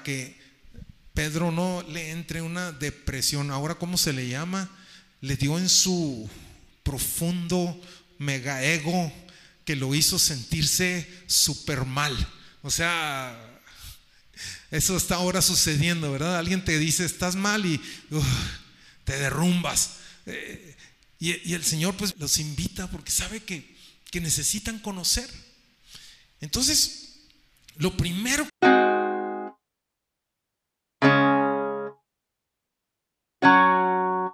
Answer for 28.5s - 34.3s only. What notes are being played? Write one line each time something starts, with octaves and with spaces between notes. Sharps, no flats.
G#3 C4 D#4 F#4
C#3 G#3 C#4
F#3 C#4 F#4